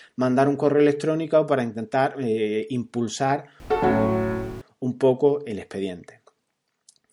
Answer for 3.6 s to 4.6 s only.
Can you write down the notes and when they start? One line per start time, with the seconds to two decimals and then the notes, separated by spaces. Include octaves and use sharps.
3.70 F#4 A4
3.82 A2 F#3 C#4 F#4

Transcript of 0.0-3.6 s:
mandar un correo electrónico para intentar eh, impulsar